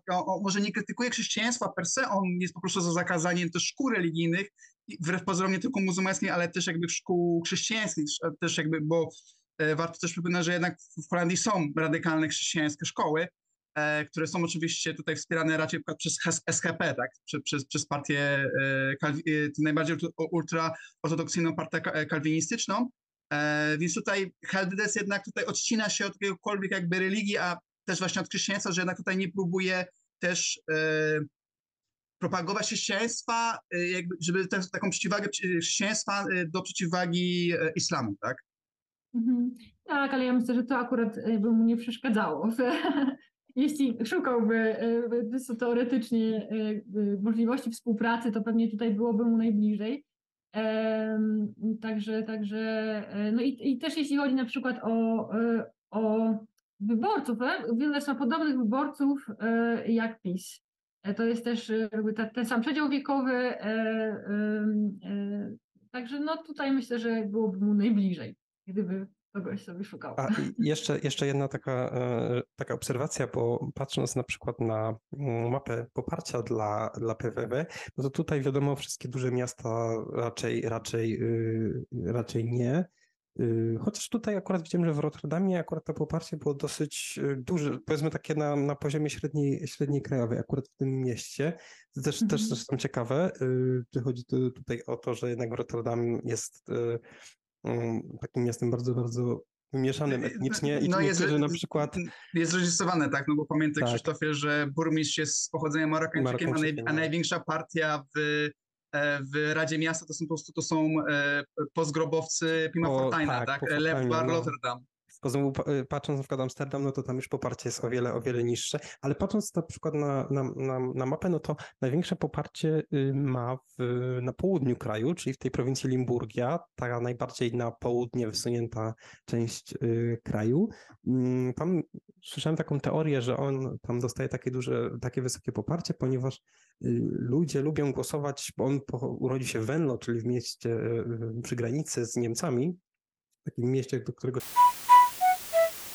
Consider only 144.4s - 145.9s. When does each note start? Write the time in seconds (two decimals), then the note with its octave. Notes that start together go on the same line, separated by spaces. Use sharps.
144.57 B5
144.89 B5
145.21 F#5
145.53 E5